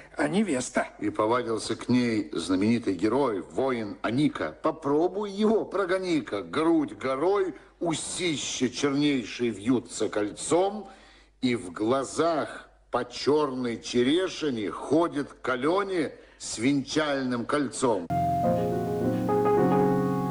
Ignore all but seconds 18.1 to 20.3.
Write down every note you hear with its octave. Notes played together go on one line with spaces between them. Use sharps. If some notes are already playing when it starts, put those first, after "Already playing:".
Already playing: F2 C3 D#3 F5
A#2 F3 C4 C5 D#5
G#4
F#4
G#4
A#2 F#3 C4 D#4 F#4
G#4
G#4
C#3 F#3 C4 D#4 F#4
G#4